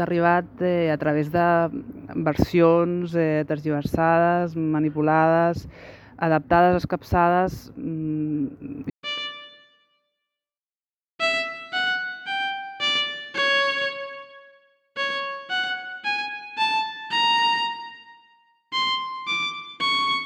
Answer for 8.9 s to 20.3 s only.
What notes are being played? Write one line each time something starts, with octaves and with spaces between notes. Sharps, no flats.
D5
E5
F#5
G5
D5
C#5
C#5
F#5
G#5
A5
A#5
C6
D6
C#6